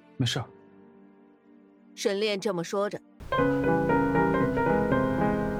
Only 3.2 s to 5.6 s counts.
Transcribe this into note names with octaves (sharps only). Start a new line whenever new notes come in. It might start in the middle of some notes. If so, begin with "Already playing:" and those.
C5
C#3 B4
E3 G3 B4
C#3 A#4
E3 G3 A#4
C5
C3 B4
A#4
E3 G#3 B4
C3 C5
E3 G#3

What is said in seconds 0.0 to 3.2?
没事儿。沈炼这么说着，